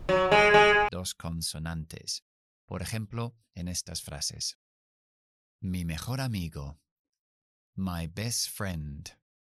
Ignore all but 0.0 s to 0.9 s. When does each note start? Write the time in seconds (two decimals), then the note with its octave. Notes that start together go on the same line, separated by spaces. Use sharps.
0.09 F#3
0.32 G#3
0.54 G#3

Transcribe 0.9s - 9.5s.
dos consonantes. Por ejemplo, en estas frases. Mi mejor amigo. My best friend.